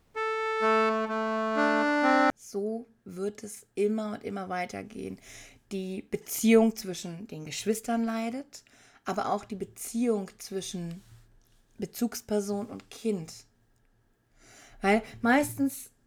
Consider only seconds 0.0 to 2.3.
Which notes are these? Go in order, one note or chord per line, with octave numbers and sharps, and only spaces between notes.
A4
A3
A3
D4
C4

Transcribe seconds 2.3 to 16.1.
So wird es immer und immer weitergehen. Die Beziehung zwischen den Geschwistern leidet, aber auch die Beziehung zwischen Bezugsperson und Kind. Weil meistens